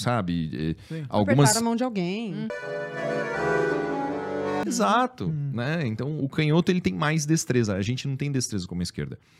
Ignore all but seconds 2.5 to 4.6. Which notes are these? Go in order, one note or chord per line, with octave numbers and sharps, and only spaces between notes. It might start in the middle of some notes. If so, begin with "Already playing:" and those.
Already playing: B4 D5
D2 C#3 E3
C#5 E5
B4 D5
A#4 C#5
D2 C#3 E3 G4 B4
D4
C#4
G2 D3 F#3 D4
D4 F#4